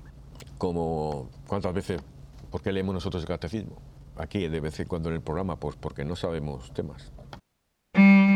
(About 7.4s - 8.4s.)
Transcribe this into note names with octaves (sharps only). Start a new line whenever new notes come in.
G3